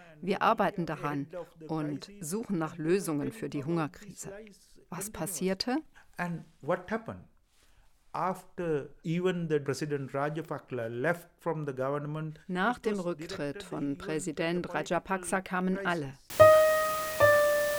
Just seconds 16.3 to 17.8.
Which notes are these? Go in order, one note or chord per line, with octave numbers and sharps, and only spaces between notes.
D#5
D5